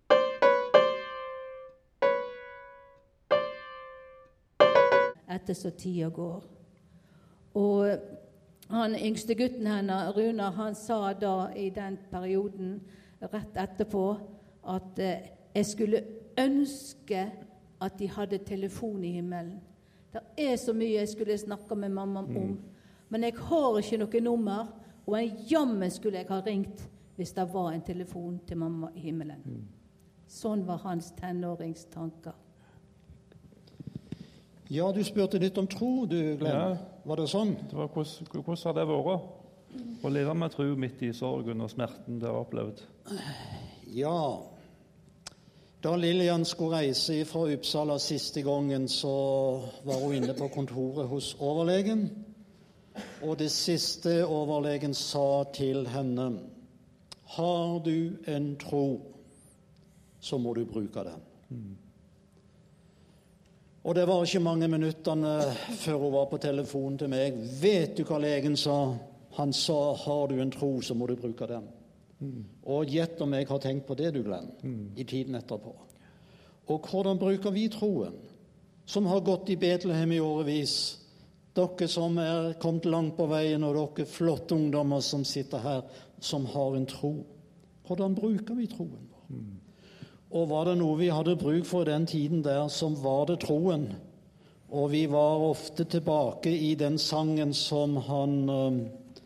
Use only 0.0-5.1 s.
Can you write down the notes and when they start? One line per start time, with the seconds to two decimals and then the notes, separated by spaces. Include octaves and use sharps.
0.10 C5 D5
0.42 B4 C#5
0.74 C5 D5
2.02 B4 C#5
3.31 C5 D5
4.60 C5 D5
4.75 B4 C#5
4.92 B4 C#5